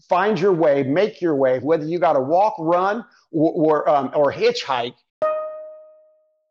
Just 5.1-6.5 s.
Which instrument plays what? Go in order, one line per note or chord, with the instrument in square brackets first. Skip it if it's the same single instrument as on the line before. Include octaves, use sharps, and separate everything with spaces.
[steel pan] D#5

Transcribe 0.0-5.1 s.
Find your way, make your way, whether you got to walk, run, or or, um, or hitchhike